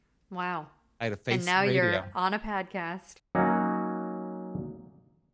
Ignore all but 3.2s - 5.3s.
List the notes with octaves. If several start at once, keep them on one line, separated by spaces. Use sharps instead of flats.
F#3 A#3 C#4 D#4 F#4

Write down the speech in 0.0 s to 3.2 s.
Wow. I had a face. and now radio. you're on a podcast.